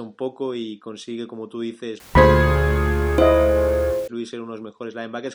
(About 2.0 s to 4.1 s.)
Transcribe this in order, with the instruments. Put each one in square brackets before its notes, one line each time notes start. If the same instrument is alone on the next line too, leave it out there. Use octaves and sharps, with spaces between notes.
[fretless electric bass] D2 [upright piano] A#2 A3 G#4 [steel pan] C5 B5
[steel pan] E4 D#5 [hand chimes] C5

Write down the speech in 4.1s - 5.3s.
Luis, ser uno de los mejores linebackers